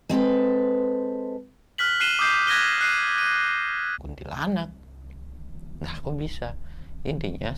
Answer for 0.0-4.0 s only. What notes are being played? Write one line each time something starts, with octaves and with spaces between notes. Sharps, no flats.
G#3 C4 A4 B4
F6 F#6 B6 F#7
F#6 C7 D#7 E7 G7
D6 D#6 G6 C7
F#6 G#6 A#6 B6 D#7 G7
F#6 C7 D#7
D#7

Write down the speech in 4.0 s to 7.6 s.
kuntilanak. Nah kok bisa? Intinya